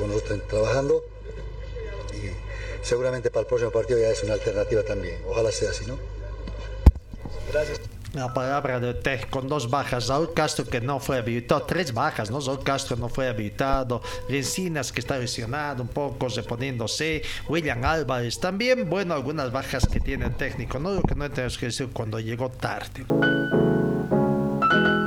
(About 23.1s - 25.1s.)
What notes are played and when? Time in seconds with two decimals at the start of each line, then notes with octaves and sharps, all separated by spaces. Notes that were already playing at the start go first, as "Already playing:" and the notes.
Already playing: C#3 E3 A3 C#4
23.22 F#6
23.51 E2 C#3 F#3 A3
24.11 D2 C#3 G#3 C#4
24.62 E6
24.70 E2 B2 G#3 F#6
24.85 F#6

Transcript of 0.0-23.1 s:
con nosotros trabajando y seguramente para el próximo partido ya es una alternativa también. Ojalá sea así, ¿no? Gracias. La palabra de Tej con dos bajas. Raúl Castro que no fue habilitado. Tres bajas, ¿no? Raúl Castro no fue habilitado. Rencinas que está lesionado un poco, reponiéndose. William Álvarez también. Bueno, algunas bajas que tiene el técnico. No lo que no tenemos que decir cuando llegó tarde.